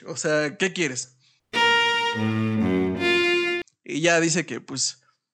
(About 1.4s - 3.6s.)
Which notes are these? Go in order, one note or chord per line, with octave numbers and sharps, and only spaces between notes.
A#4
A2
F#2
F4